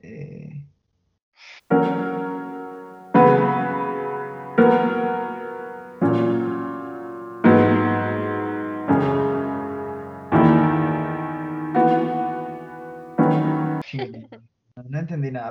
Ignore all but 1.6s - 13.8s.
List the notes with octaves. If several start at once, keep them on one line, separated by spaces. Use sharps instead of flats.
F#3 C#4 F#4 A#4
C#3 F#3 B3 F#4 B4
F#3 B3 F#4 A#4
A#2 F#3 C#4
G#2 F#3 B3
F#2 C#3 G#3 C#4
E2 D#3 A#3 E4
E3 B3 F#4
D#3 F#3 C#4 F#4 B4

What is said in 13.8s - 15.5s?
no, entendí nada.